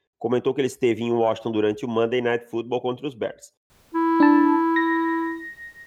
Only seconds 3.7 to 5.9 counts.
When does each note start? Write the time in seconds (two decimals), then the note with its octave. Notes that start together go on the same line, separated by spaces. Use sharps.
3.94 E4
4.20 D4 A5
4.76 A#6